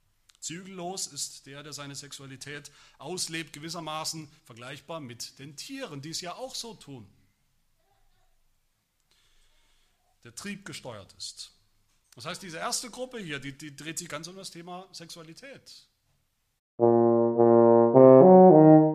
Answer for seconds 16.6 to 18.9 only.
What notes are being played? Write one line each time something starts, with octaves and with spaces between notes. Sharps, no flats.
A#2
A#2
C3
F#3
D#3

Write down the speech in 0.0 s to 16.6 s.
Zügellos ist der, der seine Sexualität auslebt, gewissermaßen vergleichbar mit den Tieren, die es ja auch so tun. Der Trieb gesteuert ist. Das heißt, diese erste Gruppe hier, die, die dreht sich ganz um das Thema Sexualität.